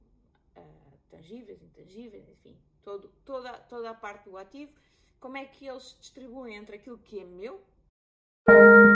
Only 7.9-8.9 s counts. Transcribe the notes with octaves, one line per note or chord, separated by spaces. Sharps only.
G#3 A#4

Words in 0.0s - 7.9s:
tangíveis, intangíveis, enfim, todo, toda, toda a parte do ativo, como é que eles se distribuem entre aquilo que é meu,